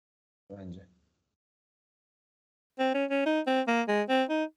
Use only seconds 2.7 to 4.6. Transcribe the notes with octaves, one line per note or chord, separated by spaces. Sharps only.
C4
C#4
C#4
D#4
C4
A#3
G#3
C4
D#4